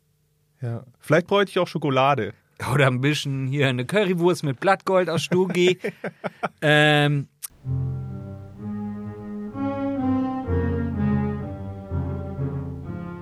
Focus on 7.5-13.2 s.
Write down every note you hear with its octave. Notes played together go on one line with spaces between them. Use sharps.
F2 C3 G3
G2
G#2 G#3
G#2
G#2 C#4
G2 C4
F2 C#3 A#3
F2 C#3 G#3
G2 G3
F2 C#3
F2 C#3
G#2 F3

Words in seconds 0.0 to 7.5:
Ja. Vielleicht bräuchte ich auch Schokolade. Oder ein bisschen hier eine Currywurst mit Blattgold aus Stugi. ähm,